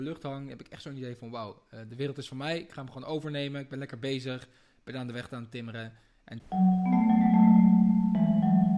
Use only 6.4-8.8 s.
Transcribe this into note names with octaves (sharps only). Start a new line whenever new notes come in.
F#3
B3
F#3 A3
F#3
G#3
F#3 A3
E3 G#3
F#3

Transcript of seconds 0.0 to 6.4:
lucht hang, heb ik echt zo'n idee van: wauw, uh, de wereld is van mij. Ik ga hem gewoon overnemen. Ik ben lekker bezig. Ik ben aan de weg aan het timmeren. En